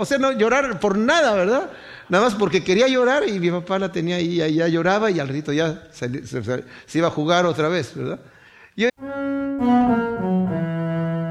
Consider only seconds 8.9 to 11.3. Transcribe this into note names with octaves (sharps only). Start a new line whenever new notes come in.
C#4
B3
A#3
F#3
E3